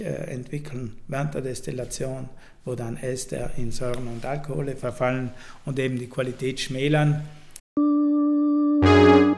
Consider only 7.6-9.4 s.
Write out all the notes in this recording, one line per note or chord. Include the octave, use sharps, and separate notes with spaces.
D4
F#2 G#4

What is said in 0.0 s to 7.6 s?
äh, entwickeln während der Destillation, wo dann Ester in Säuren und Alkohole verfallen und eben die Qualität schmälern.